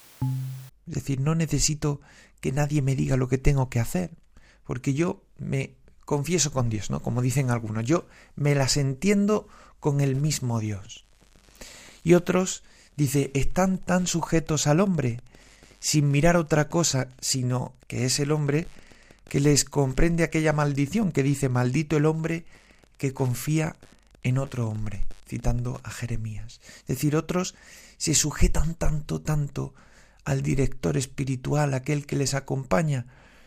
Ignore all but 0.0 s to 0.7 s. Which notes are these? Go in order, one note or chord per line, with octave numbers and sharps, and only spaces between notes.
C3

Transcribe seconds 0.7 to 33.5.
Es decir, no necesito que nadie me diga lo que tengo que hacer, porque yo me confieso con Dios, ¿no? Como dicen algunos, yo me las entiendo con el mismo Dios. Y otros, dice, están tan sujetos al hombre, sin mirar otra cosa, sino que es el hombre, que les comprende aquella maldición que dice, maldito el hombre que confía en otro hombre, citando a Jeremías. Es decir, otros se sujetan tanto, tanto al director espiritual, aquel que les acompaña,